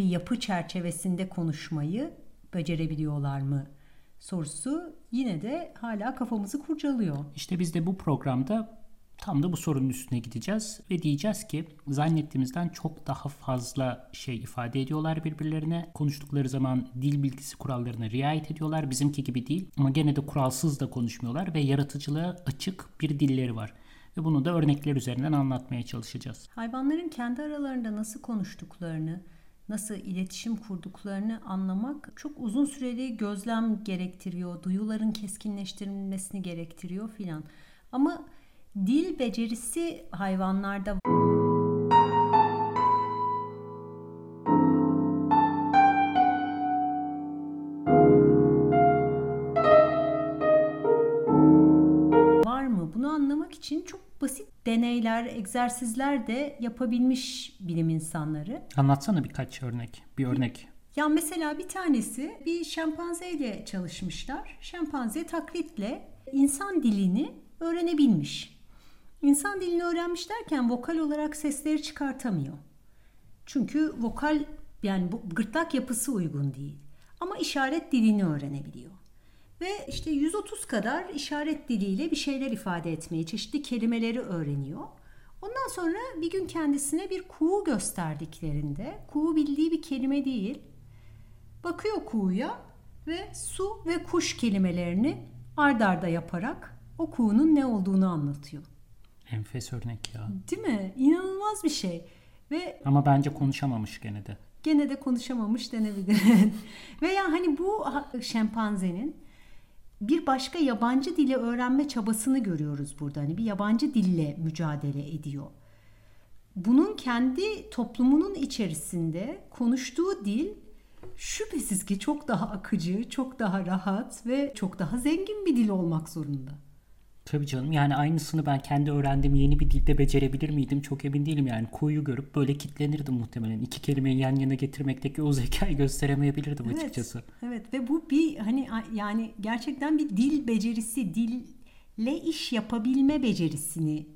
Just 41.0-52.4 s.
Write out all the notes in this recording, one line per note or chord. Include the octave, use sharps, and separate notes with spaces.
A2 E3 G#3 B3 B5
A#5
A#5
A5
B5
G2 E3 A3 C4 A#5
A5
G5
F#5
D#2 C#3 F3 G#3 B3 F5
F5
E5
D#5
E5
D#5
A#4
D#2 D#3 F#3 A3 C4 A4
A#4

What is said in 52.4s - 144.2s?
var mı? Bunu anlamak için çok basit deneyler, egzersizler de yapabilmiş bilim insanları. Anlatsana birkaç örnek, bir örnek. Ya mesela bir tanesi bir şempanze ile çalışmışlar. Şempanze taklitle insan dilini öğrenebilmiş. İnsan dilini öğrenmiş derken vokal olarak sesleri çıkartamıyor. Çünkü vokal yani bu gırtlak yapısı uygun değil. Ama işaret dilini öğrenebiliyor. Ve işte 130 kadar işaret diliyle bir şeyler ifade etmeyi, çeşitli kelimeleri öğreniyor. Ondan sonra bir gün kendisine bir kuğu gösterdiklerinde, kuğu bildiği bir kelime değil, bakıyor kuğuya ve su ve kuş kelimelerini ard arda yaparak o kuğunun ne olduğunu anlatıyor. Enfes örnek ya. Değil mi? İnanılmaz bir şey. Ve Ama bence konuşamamış gene de. gene de konuşamamış denebilir. Veya hani bu şempanzenin bir başka yabancı dili öğrenme çabasını görüyoruz burada. Hani bir yabancı dille mücadele ediyor. Bunun kendi toplumunun içerisinde konuştuğu dil şüphesiz ki çok daha akıcı, çok daha rahat ve çok daha zengin bir dil olmak zorunda. Tabii canım yani aynısını ben kendi öğrendiğim yeni bir dilde becerebilir miydim çok emin değilim yani kuyu görüp böyle kitlenirdim muhtemelen. İki kelimeyi yan yana getirmekteki o zekayı gösteremeyebilirdim Evet, açıkçası. Evet ve bu bir hani yani gerçekten bir dil becerisi, dille iş yapabilme becerisini